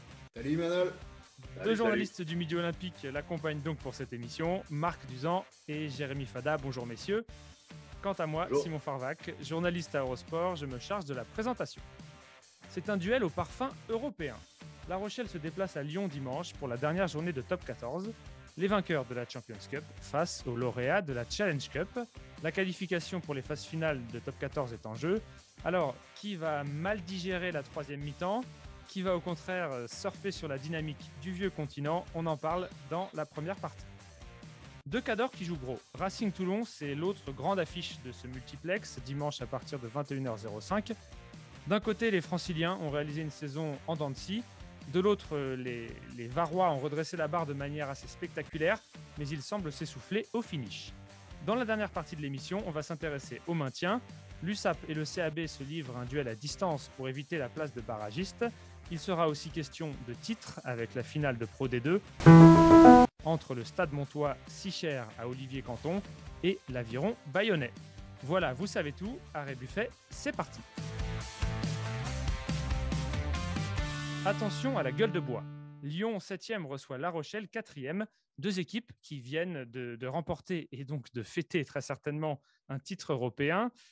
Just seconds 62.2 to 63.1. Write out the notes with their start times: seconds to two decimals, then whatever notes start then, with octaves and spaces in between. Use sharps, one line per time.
62.26 E3
62.40 E4
62.55 E4
62.71 E4
62.85 B3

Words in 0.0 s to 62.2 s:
Salut Imanol. Deux journalistes du Midi Olympique l'accompagnent donc pour cette émission, Marc Duzan et Jérémy Fada. Bonjour messieurs. Quant à moi, Simon Farvac, journaliste à Eurosport, je me charge de la présentation. C'est un duel au parfum européen. La Rochelle se déplace à Lyon dimanche pour la dernière journée de Top 14. Les vainqueurs de la Champions Cup face aux lauréats de la Challenge Cup. La qualification pour les phases finales de Top 14 est en jeu. Alors, qui va mal digérer la troisième mi-temps? Qui va au contraire surfer sur la dynamique du vieux continent? On en parle dans la première partie. Deux cadors qui jouent gros. Racing Toulon, c'est l'autre grande affiche de ce multiplex, dimanche à partir de 21h05. D'un côté, les franciliens ont réalisé une saison en dents de scie. De l'autre, les, les Varois ont redressé la barre de manière assez spectaculaire, mais ils semblent s'essouffler au finish. Dans la dernière partie de l'émission, on va s'intéresser au maintien. L'USAP et le CAB se livrent un duel à distance pour éviter la place de barragiste. Il sera aussi question de titre avec la finale de Pro D2